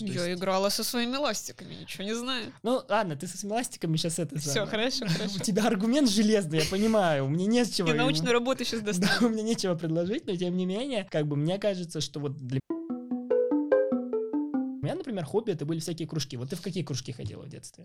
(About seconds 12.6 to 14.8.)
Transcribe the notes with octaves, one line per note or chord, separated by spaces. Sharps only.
E4
B3
B3
A4 B4
D4
G#4 C5
B3
A4
D4
C4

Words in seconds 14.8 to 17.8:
меня, например, хобби это были всякие кружки. Вот ты в какие кружки ходила в детстве?